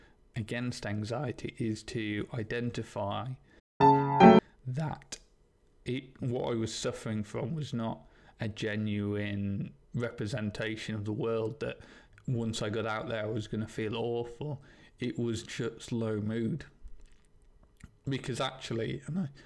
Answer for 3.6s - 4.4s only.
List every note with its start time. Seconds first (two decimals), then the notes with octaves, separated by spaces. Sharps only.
3.80 C#3 A5
4.20 F#3 G5
4.23 A3